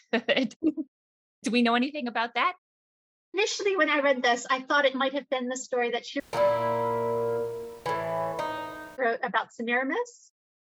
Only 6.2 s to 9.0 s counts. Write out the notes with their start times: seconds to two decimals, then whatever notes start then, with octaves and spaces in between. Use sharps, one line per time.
6.33 A#2 A#3 D4 E4
7.86 A2 E3
8.39 D#4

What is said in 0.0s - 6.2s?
could. Do we know anything about that? Initially, when I read this, I thought it might have been the story that she